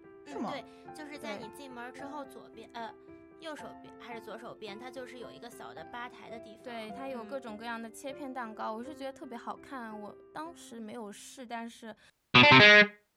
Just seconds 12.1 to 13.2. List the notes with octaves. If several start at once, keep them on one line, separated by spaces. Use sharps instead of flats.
B2
D4
C3
G#3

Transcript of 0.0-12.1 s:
嗯，是吗对，就是在你进门之后左边呃。右手边还是左手边，它就是有一个小的吧台的地方。对，它有嗯各种各样的切片蛋糕，我是觉得特别好看。我当时没有试，但是